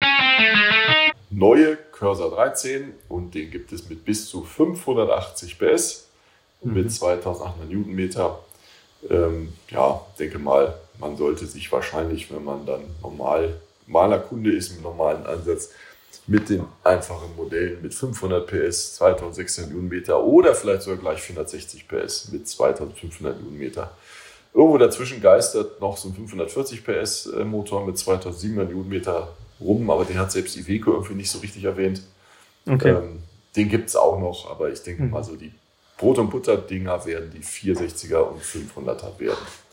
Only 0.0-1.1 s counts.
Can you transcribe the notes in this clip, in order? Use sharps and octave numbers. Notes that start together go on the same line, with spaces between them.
C#4
C4
A3
G#3
A3
D#4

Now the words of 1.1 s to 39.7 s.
neue Cursor 13 und den gibt es mit bis zu 580 PS mhm. mit 2800 Newtonmeter. Ähm, ja, denke mal, man sollte sich wahrscheinlich, wenn man dann normal, normaler Kunde ist mit normalen Ansatz, mit den einfachen Modellen mit 500 PS, 2600 Newtonmeter oder vielleicht sogar gleich 460 PS mit 2500 Newtonmeter. Irgendwo dazwischen geistert noch so ein 540 PS äh, Motor mit 2700 Newtonmeter rum, aber den hat selbst Iveco irgendwie nicht so richtig erwähnt. Okay. Ähm, den gibt es auch noch, aber ich denke mhm. mal so die Brot- und Butter-Dinger werden die 460er und 500er werden.